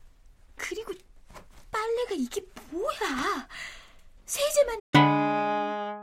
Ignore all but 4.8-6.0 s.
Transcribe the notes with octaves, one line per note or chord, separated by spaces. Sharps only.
D3 G#3 D4 F#5 B5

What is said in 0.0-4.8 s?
그리고 빨래가 이게 뭐야? 세제만